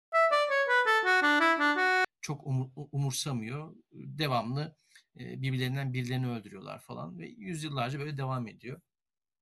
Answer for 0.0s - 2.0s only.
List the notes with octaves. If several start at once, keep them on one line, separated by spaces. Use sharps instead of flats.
E5
D5
C#5
B4
A4
F#4
D4
E4
D4
F#4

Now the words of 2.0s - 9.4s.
çok umur, umursamıyor. Devamlı e, birbirlerinden birilerini öldürüyorlar falan ve yüzyıllarca böyle devam ediyor.